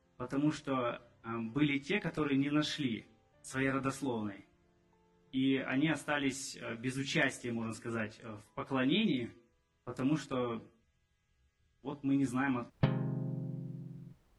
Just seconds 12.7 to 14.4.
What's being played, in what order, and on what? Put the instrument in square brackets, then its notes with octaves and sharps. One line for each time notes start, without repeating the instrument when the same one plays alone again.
[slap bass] C3 D#3 F3 G#3